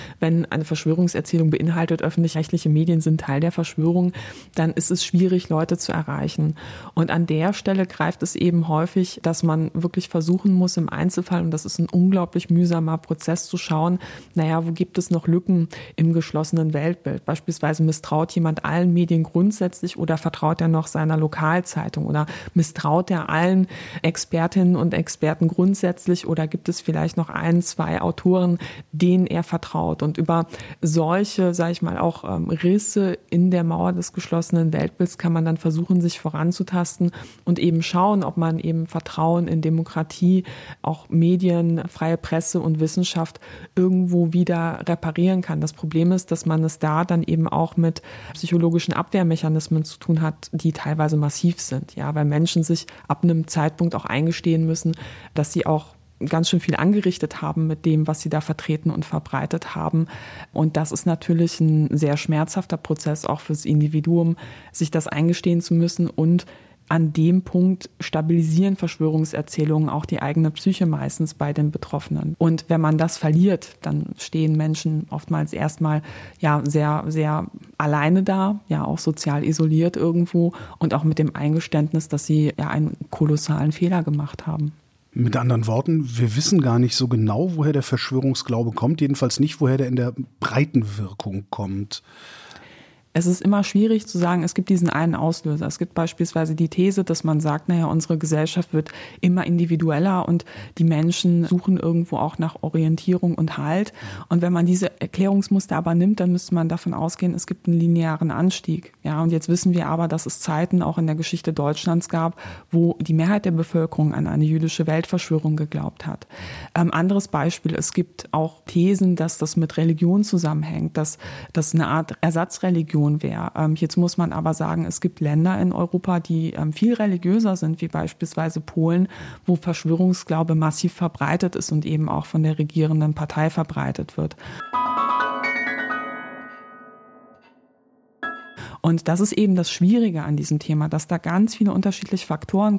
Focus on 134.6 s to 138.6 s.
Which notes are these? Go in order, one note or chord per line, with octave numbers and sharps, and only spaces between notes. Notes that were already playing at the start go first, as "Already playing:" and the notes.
Already playing: E6 G#6
B5 D#6
B5 D#6
C#6 E6
B5 D#6
D#6 F#6
A#6 C#7
A#6 C#7
G#6 B6
F#6 A#6
D#6 F#6
E6 G#6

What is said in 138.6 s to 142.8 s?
Und das ist eben das Schwierige an diesem Thema, dass da ganz viele unterschiedliche Faktoren